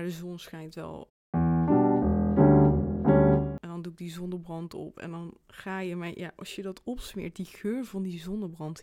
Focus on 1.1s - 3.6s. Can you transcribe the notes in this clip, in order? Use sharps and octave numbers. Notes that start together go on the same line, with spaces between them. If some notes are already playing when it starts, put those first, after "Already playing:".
E2
B2 G3 D4
E1
D2 D3 G3 C#4
E1
D2 D3 G3 C#4